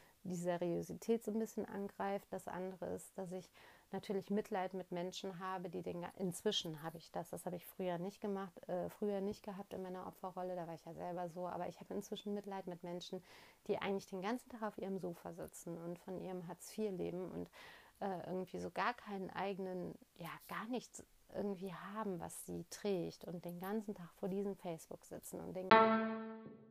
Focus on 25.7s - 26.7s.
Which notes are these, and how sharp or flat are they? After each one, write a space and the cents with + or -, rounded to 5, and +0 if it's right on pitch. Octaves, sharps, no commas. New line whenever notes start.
A3 +15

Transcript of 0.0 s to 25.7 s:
die Seriosität so ein bisschen angreift. Das andere ist, dass ich natürlich Mitleid mit Menschen habe, die den inzwischen habe ich das. Das habe ich früher nicht gemacht, äh, früher nicht gehabt in meiner Opferrolle. Da war ich ja selber so. Aber ich habe inzwischen Mitleid mit Menschen, die eigentlich den ganzen Tag auf ihrem Sofa sitzen und von ihrem Hartz IV leben und äh, irgendwie so gar keinen eigenen, ja gar nichts irgendwie haben, was sie trägt und den ganzen Tag vor diesem Facebook sitzen und den